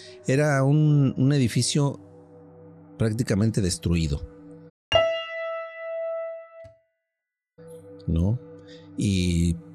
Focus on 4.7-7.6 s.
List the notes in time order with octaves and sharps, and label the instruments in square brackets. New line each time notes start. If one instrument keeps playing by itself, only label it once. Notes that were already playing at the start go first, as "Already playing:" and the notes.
[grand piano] E5 F7